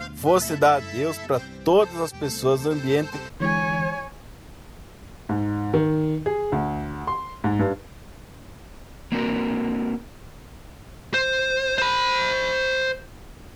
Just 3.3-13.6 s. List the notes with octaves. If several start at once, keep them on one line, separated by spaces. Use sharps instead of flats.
D3 E3 G#3 C#5 G#5
G#2
D#3
G#4
D2
C6
G#2
G2
A#3 C4 D4 F#4 A#4
C5
C5 B5